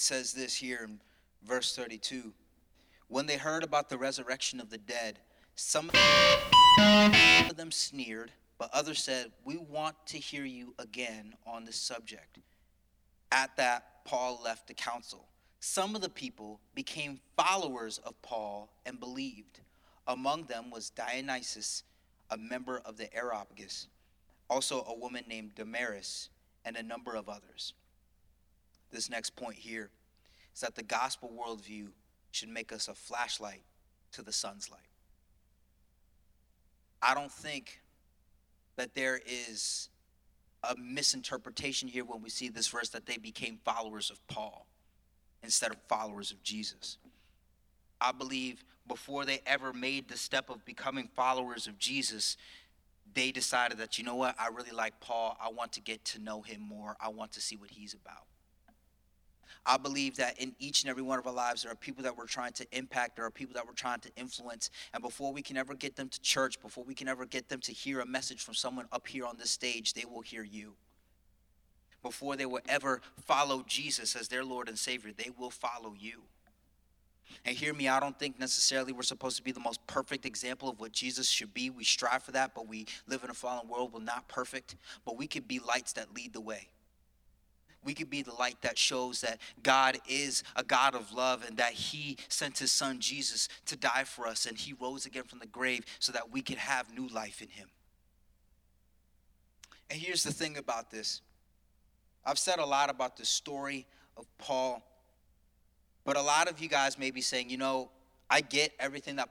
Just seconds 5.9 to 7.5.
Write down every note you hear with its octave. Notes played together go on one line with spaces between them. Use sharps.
C5 D5
B5
G#3
B3 E4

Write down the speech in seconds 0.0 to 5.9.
says this here in verse 32 When they heard about the resurrection of the dead, some